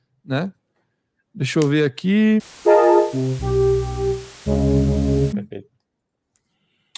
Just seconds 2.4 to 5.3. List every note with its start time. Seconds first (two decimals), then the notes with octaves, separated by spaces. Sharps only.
2.65 F4 G#4 A#4 D#5 A5
3.13 C3
3.39 B1 G4
4.46 D2 C#3 G#3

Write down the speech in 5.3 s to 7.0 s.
Perfeito.